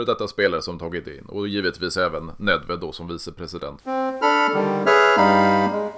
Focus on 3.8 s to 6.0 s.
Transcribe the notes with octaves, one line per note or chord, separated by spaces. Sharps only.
C4
D4 A4 B5 F6
D3 D#3 G3
G#4 B4 C#5 E5 F6
G2 G3 D#4 F5 B5
G#3